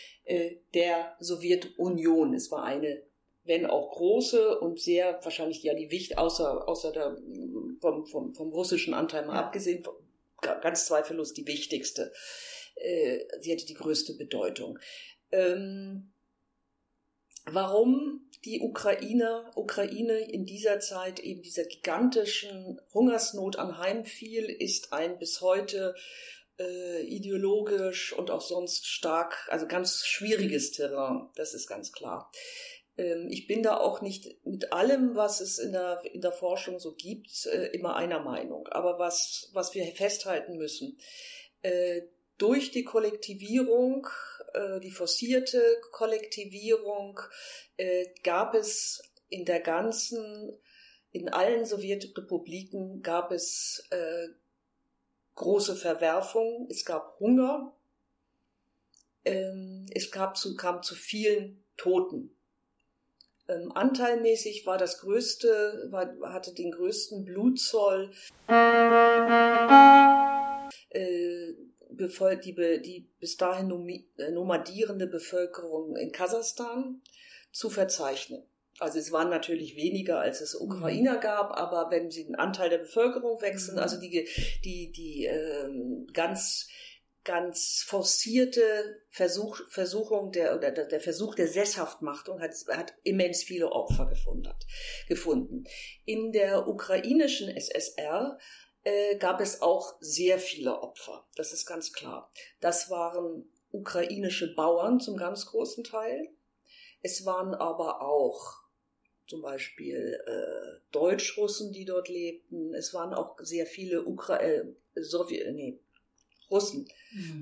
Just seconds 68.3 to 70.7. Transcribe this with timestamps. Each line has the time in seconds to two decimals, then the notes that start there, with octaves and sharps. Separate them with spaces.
68.50 A#3
68.90 A#3
69.29 A#3
69.69 C#4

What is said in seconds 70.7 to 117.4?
äh, die, die bis dahin äh, nomadierende Bevölkerung in Kasachstan zu verzeichnen. Also es waren natürlich weniger, als es Ukrainer mhm. gab, aber wenn sie den Anteil der Bevölkerung wechseln, mhm. also die die die ähm, ganz ganz forcierte Versuch, Versuchung der oder der, Versuch der Sesshaftmachtung hat, hat immens viele Opfer gefunden. gefunden. In der ukrainischen SSR äh, gab es auch sehr viele Opfer. Das ist ganz klar. Das waren ukrainische Bauern zum ganz großen Teil. Es waren aber auch zum Beispiel äh, Deutschrussen, die dort lebten. Es waren auch sehr viele Ukra äh, Sowjet, nee, Russen. Mhm.